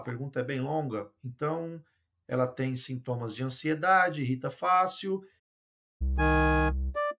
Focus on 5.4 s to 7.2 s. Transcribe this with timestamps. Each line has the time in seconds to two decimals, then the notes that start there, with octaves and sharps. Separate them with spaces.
6.01 C2
6.18 D#3 G#5
6.96 D5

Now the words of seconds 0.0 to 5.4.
A pergunta é bem longa. Então, ela tem sintomas de ansiedade, irrita fácil.